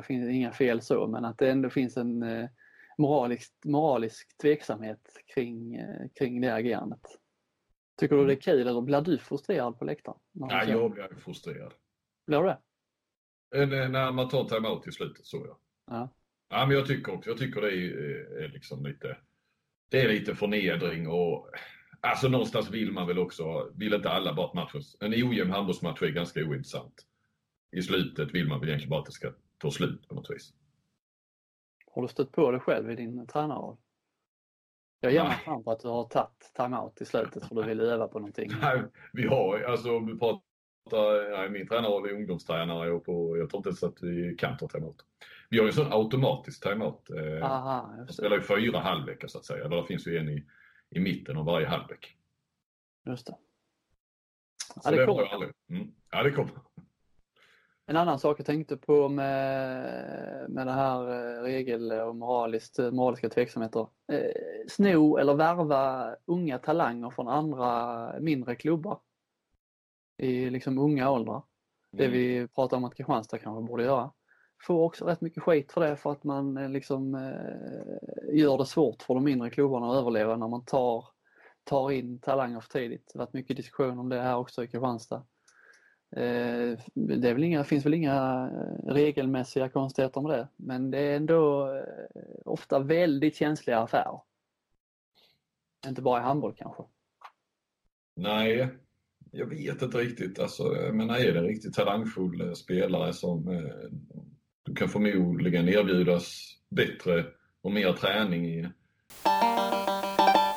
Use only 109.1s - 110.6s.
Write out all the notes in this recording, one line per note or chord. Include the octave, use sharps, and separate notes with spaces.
G3 A5
A#3
G3
G3
G3
G3
G3 A5
G5
G3 A5